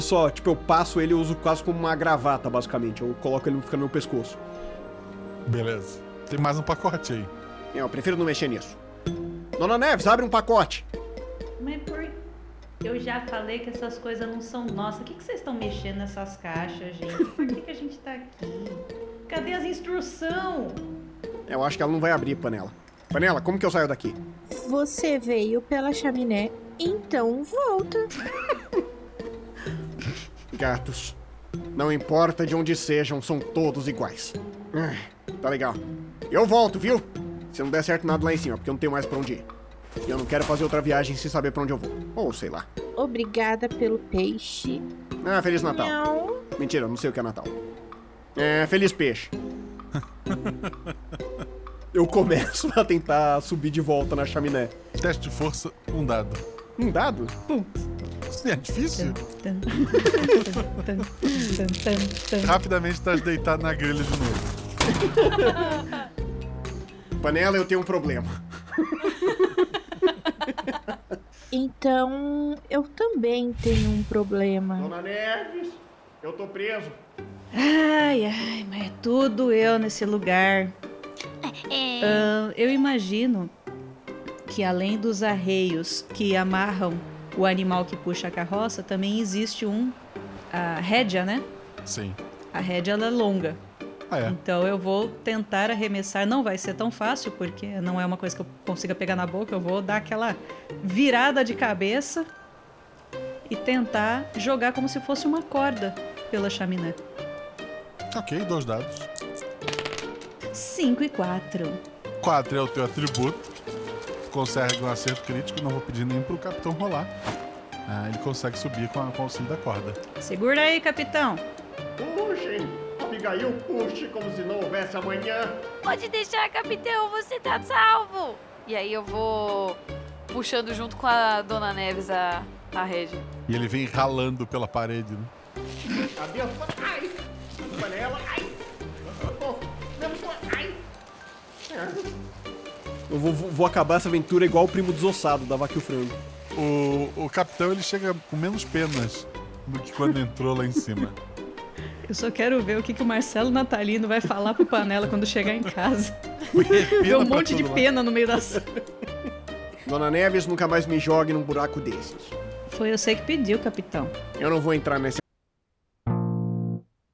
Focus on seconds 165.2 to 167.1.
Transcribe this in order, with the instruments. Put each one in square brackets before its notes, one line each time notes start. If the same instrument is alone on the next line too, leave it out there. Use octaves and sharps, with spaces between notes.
[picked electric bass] A#2 F3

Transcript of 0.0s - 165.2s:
só, tipo, eu passo ele e uso quase como uma gravata, basicamente. Eu coloco ele fica no meu pescoço. Beleza. Tem mais um pacote aí. É, eu prefiro não mexer nisso. Dona Neves, abre um pacote. Mas por... Eu já falei que essas coisas não são nossas. O que, que vocês estão mexendo nessas caixas, gente? Por que, que a gente tá aqui? Cadê as instruções? Eu acho que ela não vai abrir, Panela. Panela, como que eu saio daqui? Você veio pela chaminé, então volta. Gatos. Não importa de onde sejam, são todos iguais. Tá legal. Eu volto, viu? Se não der certo nada lá em cima, porque eu não tenho mais pra onde ir. E eu não quero fazer outra viagem sem saber pra onde eu vou. Ou sei lá. Obrigada pelo peixe. Ah, Feliz Natal. Não. Mentira, eu não sei o que é Natal. É, Feliz Peixe. eu começo a tentar subir de volta na chaminé. Teste de força, um dado. Um dado? Isso é difícil? Rapidamente estás deitado na grelha de novo. Panela, eu tenho um problema. Então, eu também tenho um problema. Dona Neves, eu tô preso. Ai, ai, mas é tudo eu nesse lugar. É. Ah, eu imagino que além dos arreios que amarram o animal que puxa a carroça, também existe um a rédea, né? Sim. A rédea ela é longa. Ah, é? Então eu vou tentar arremessar. Não vai ser tão fácil, porque não é uma coisa que eu consiga pegar na boca. Eu vou dar aquela virada de cabeça e tentar jogar como se fosse uma corda pela chaminé. Ok, dois dados. 5 e 4. 4 é o teu atributo. Consegue um acerto crítico, não vou pedir nem pro capitão rolar. Ah, ele consegue subir com, a, com o auxílio da corda. Segura aí, capitão. Puxem! Abigail, puxe como se não houvesse amanhã. Pode deixar, capitão, você tá salvo. E aí eu vou puxando junto com a Dona Neves a, a rede. E ele vem ralando pela parede, né? Adeus. Ai! Panela, ai! Oh! Eu vou, vou- vou acabar essa aventura igual o primo desossado da Vaca e o Frango. O, o capitão ele chega com menos penas do que quando entrou lá em cima. Eu só quero ver o que, que o Marcelo Natalino vai falar pro Panela quando chegar em casa. Ver um monte de lado. pena no meio da sala. Dona Neves, nunca mais me jogue num buraco desses. Foi você que pediu, capitão. Eu não vou entrar nesse